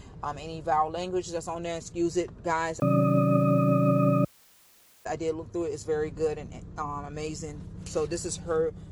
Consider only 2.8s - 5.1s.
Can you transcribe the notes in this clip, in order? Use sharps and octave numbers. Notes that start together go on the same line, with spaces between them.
C3 D#3 F#3 C#4 D5 D#6